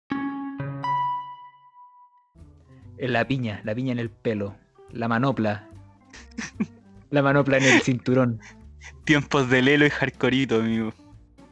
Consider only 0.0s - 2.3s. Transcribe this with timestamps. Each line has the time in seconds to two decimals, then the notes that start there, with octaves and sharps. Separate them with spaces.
0.12 C#4
0.60 C#3
0.84 B5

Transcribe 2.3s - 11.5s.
En la piña, la piña en el pelo. La manopla. La manopla en el cinturón. Tiempos de Lelo y Hardcoreito, amigo.